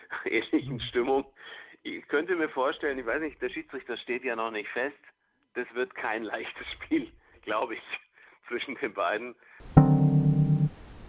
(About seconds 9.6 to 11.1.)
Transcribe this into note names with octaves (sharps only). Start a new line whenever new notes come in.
D3 D#3 F#3 C4